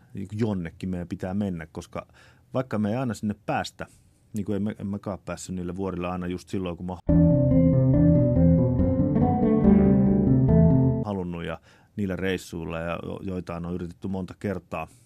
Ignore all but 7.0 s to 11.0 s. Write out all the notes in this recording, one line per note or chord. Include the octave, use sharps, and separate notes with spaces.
E2 D4
C3
E2 C4
C3
E2 D4
B2
E2 C4
B2
F#2 C4
D3
A3
F#2 B3
D3 A3
D2 G3
C3
D2
C3
E2 A3
C3